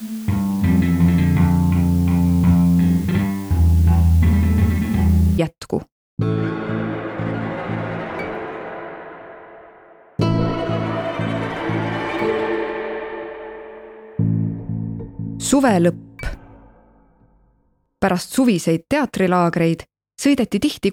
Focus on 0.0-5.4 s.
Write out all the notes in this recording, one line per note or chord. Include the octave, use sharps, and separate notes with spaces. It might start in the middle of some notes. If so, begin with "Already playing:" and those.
Already playing: A3
G2
F2 G3
E3
F2
E3
D3
F2
F2
F2
F2
G2
F3
G2 G3
E2
E2
G2 A3
G3
A3
G2 A3
G3
A3
E2 G3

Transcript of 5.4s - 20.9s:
jätku. Suve lõpp. pärast suviseid teatrilaagreid sõideti tihti